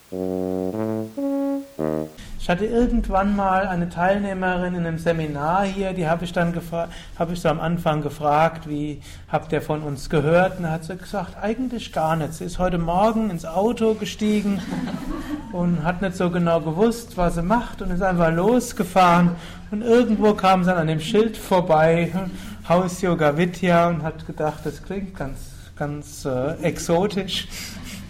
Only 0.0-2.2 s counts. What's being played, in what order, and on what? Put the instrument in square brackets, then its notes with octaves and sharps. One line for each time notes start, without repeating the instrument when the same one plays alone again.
[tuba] F#2
A2
C#4
D#2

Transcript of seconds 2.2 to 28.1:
Ich hatte irgendwann mal eine Teilnehmerin in einem Seminar hier, die habe ich dann habe ich so am Anfang gefragt, wie habt ihr von uns gehört? Und hat sie gesagt, eigentlich gar nicht. Sie ist heute Morgen ins Auto gestiegen und hat nicht so genau gewusst, was sie macht und ist einfach losgefahren und irgendwo kam sie an dem Schild vorbei Haus Yoga Vidya und hat gedacht, das klingt ganz, ganz äh, exotisch.